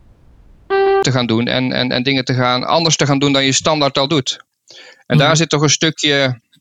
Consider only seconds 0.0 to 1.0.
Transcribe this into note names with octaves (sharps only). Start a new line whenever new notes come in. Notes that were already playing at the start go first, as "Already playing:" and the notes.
G4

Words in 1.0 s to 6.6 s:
te gaan doen en, en, en dingen te gaan, anders te gaan doen dan je standaard al doet. En daar mhm. zit toch een stukje,